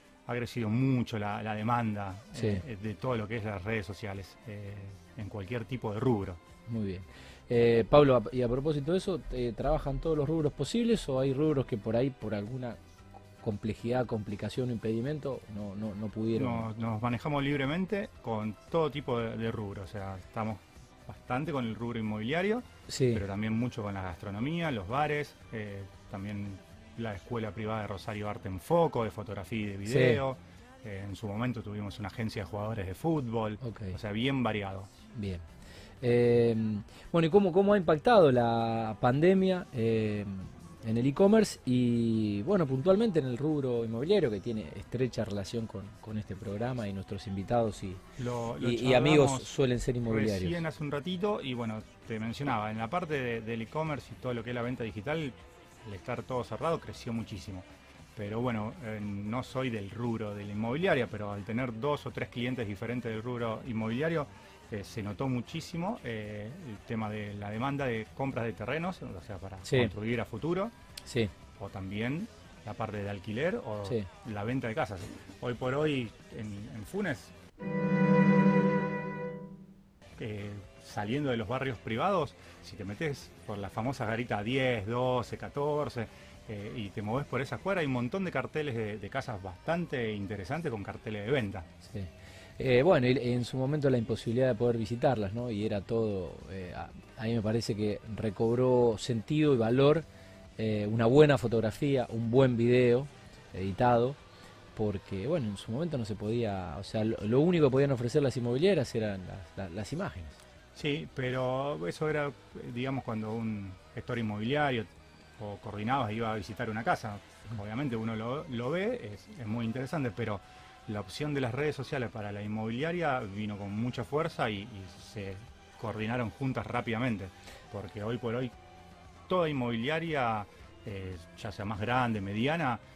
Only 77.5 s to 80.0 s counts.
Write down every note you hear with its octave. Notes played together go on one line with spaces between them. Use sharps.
D#3 F#3 G3 B4